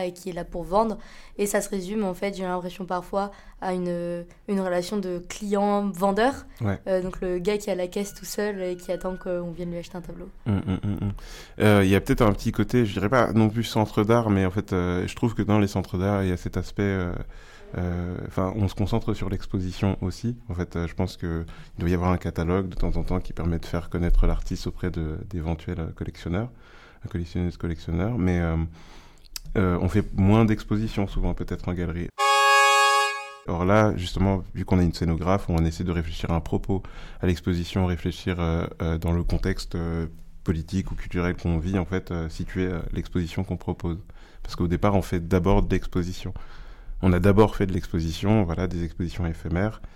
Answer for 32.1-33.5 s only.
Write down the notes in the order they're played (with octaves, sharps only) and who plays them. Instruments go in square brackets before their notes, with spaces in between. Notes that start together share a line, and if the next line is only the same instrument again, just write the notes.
[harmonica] G#4 C#5 C#6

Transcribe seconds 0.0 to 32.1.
et qui est là pour vendre. Et ça se résume en fait, j'ai l'impression parfois à une, une relation de client-vendeur. Ouais. Euh, donc le gars qui est à la caisse tout seul et qui attend qu'on vienne lui acheter un tableau. Hum, hum, hum, hum. Euh, Il y a peut-être un petit côté, je dirais pas non plus centre d'art, mais en fait, euh, je trouve que dans les centres d'art, il y a cet aspect. Euh, Enfin, on se concentre sur l'exposition aussi. En fait, euh, je pense que il doit y avoir un catalogue de temps en temps qui permet de faire connaître l'artiste auprès d'éventuels euh, collectionneurs, collectionneuses, collectionneurs. Mais on fait moins d'expositions souvent peut-être en galerie.